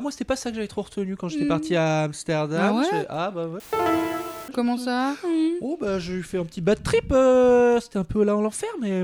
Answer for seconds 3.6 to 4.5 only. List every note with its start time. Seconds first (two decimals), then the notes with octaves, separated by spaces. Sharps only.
3.73 A4
3.79 F4
3.86 E4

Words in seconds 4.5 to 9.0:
je- Comment ça? Oh bah j'ai fait un petit bad trip. euh, c'était un peu là en l'enfer, mais